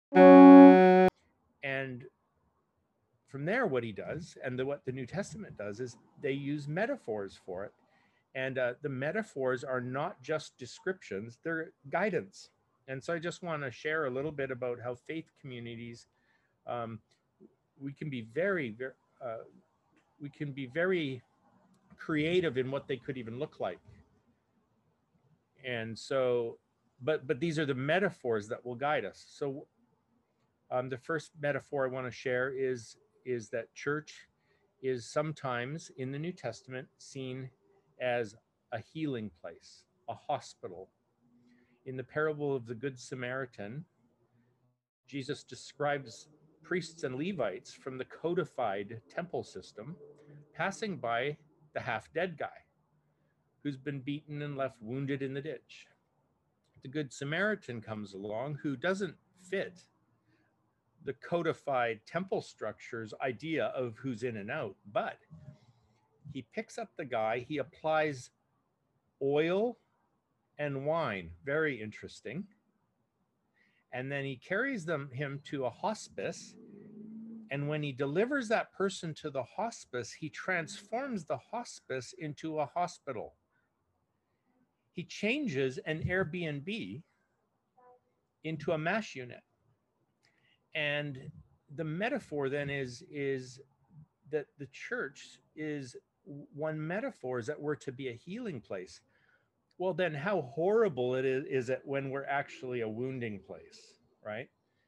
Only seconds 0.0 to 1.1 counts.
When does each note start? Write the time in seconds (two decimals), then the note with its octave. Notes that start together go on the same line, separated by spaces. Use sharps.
0.15 F#3 C#4